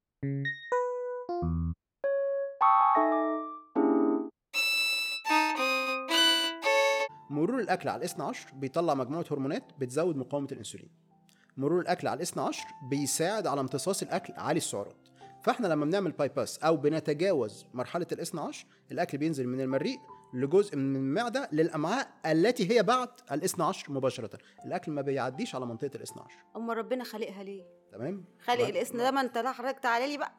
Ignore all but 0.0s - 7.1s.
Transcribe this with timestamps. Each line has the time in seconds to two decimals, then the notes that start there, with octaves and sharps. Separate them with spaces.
0.23 C#3
0.45 A#6
0.72 B4
1.29 F4
1.42 E2
2.04 C#5
2.61 G5 A5 B5 C#6 D#6 E6
2.81 G#5
2.95 D#4 A4 E5 A#6
3.12 D6
3.75 A#3 C#4 D4 E4 G4 G#4
4.54 E6
5.25 D#4 A5
5.56 C4 D#6
6.09 E4 F#6
6.62 A4 C#5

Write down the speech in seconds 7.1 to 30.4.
مرور الأكل على الاثنى عشر بيطلع مجموعة هرمونات بتزود مقاومة الإنسولين. مرور الأكل على الاثنى عشر بيساعد على امتصاص الأكل عالي السعرات. فإحنا لما بنعمل bypass أو بنتجاوز مرحلة الاثنى عشر الأكل بينزل من المريء لجزء من المعدة للأمعاء التي هي بعد الاثنى عشر مباشرة. الأكل ما بيعديش على منطقة الاثنى عشر امال ربنا خالقها ليه؟ تمام؟ خالق الاسم ده ما انت لا حضرتك تعالى لي بقى.